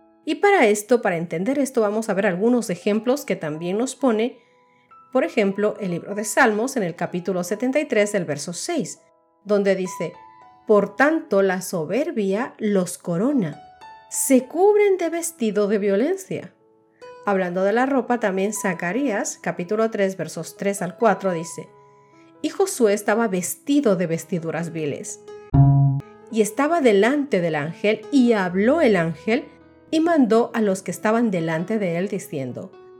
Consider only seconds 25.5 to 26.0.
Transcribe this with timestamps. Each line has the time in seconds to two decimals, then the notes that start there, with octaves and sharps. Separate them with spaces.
25.54 C#3